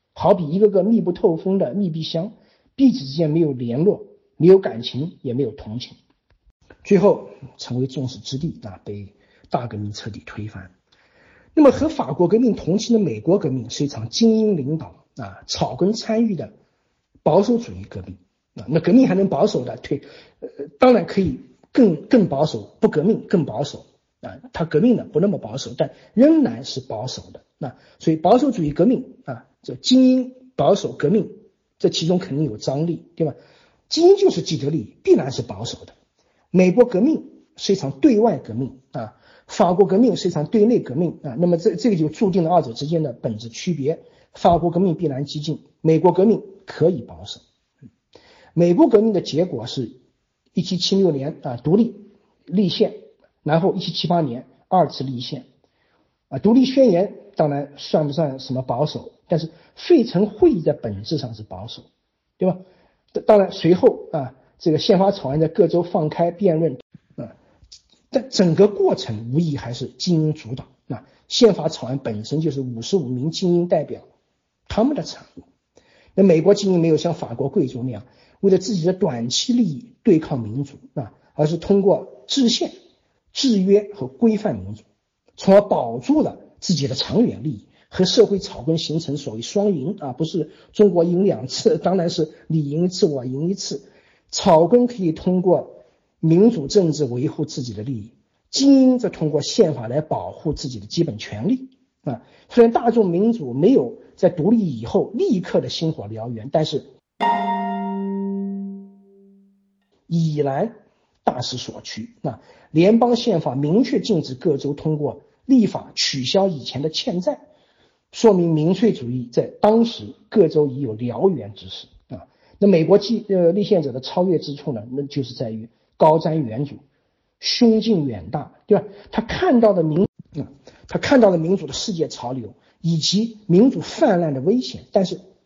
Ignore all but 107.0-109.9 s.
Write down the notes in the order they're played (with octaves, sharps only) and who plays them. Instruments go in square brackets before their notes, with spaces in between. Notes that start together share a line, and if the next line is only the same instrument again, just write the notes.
[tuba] G3 [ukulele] F5 A#5